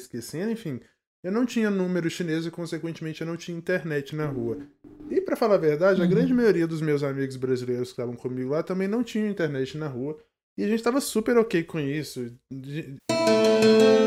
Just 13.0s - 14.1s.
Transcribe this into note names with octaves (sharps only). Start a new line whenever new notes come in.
E4
A3
C#4
A3
C4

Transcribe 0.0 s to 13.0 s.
esquecendo. Enfim, eu não tinha número chinês e, consequentemente, eu não tinha internet na rua. E, para falar a verdade, a uhum. grande maioria dos meus amigos brasileiros que estavam comigo lá também não tinham internet na rua. E a gente tava super ok com isso.